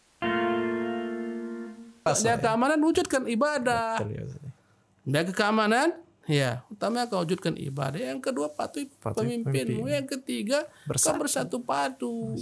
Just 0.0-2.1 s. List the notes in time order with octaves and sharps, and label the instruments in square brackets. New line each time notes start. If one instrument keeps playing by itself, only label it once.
[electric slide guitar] A3 A#3 F4